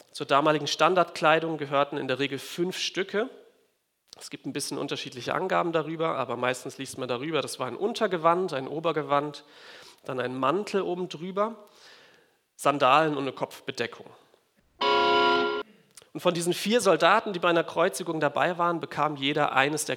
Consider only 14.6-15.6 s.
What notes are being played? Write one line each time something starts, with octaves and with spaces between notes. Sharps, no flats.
C4 F4 G#4 C#5 B5